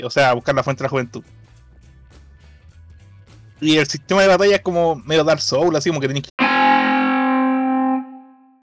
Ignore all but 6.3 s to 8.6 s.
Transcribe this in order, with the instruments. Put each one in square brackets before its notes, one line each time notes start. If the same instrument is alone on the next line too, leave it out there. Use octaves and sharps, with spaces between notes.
[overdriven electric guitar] C4 G#5